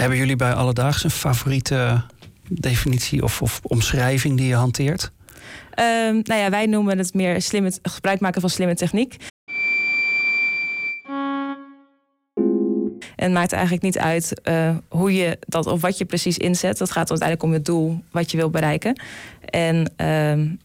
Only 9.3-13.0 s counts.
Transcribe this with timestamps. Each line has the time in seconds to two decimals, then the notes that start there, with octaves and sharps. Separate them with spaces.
9.52 D7
11.07 C#4
12.37 G#3 A3 C4 E4 F4 G#4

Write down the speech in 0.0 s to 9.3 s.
Hebben jullie bij Alledaags een favoriete definitie of, of omschrijving die je hanteert? Ehm, nou ja, wij noemen het meer slimme, gebruik maken van slimme techniek.